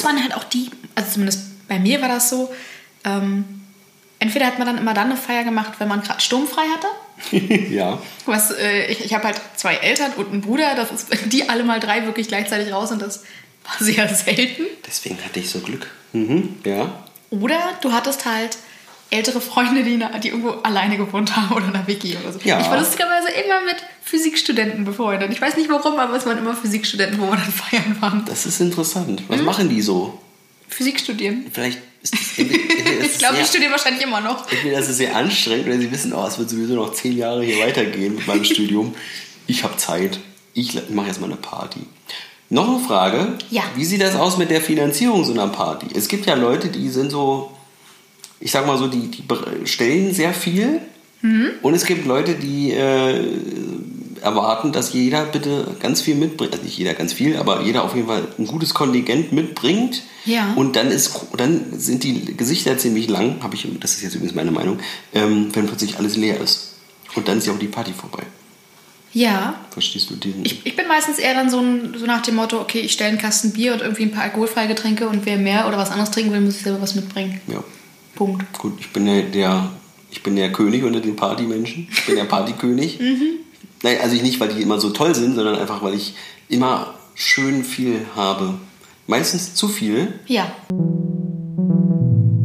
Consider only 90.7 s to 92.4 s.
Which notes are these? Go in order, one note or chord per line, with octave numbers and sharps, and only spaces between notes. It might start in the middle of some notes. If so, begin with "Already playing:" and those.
Already playing: F#3
E3
F#3
E3
F#3
E3
B2
A2